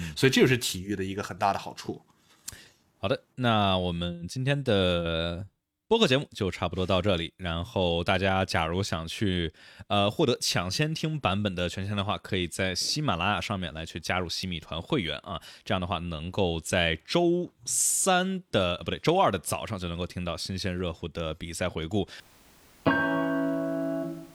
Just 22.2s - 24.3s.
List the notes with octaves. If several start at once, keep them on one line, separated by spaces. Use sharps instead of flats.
E3 C#4 A#5 C#6 G6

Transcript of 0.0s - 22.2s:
所以这就是体育的一个很大的好处。好的，那我们今天的。播客节目就差不多到这里，然后大家假如想去呃获得抢先听版本的权限的话，可以在喜马拉雅上面来去加入西米团会员啊，这样的话能够在周三的不对周二的早上就能够听到新鲜热乎的比赛回顾。